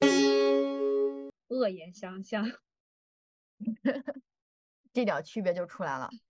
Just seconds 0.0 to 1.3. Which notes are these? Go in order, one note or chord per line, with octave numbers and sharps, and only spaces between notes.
C#4 G#4
F#4
G#4
G#4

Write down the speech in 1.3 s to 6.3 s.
恶言相向。这点区别就出来了。